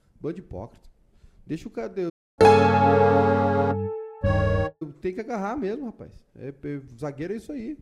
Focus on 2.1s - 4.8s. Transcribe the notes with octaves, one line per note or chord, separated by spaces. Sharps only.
G2 C#3 A#3 C#4 A4 G#5
D1 G#1 G2 D#3 C#5